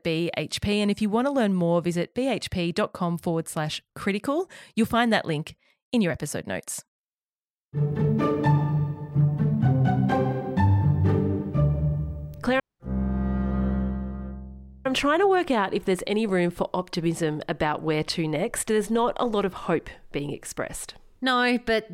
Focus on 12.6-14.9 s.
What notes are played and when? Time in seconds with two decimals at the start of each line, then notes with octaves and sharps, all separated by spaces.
12.84 C2 F3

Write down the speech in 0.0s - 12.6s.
BHP, and if you want to learn more, visit bhp.com forward slash critical. You'll find that link in your episode notes. Claire,